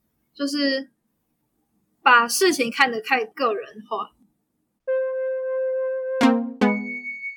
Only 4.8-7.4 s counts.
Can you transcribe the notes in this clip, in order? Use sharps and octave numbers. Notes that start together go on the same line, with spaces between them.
C5
A#3 C4
G#3 B3 C#7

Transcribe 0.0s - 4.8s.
就是把事情看得太个人化。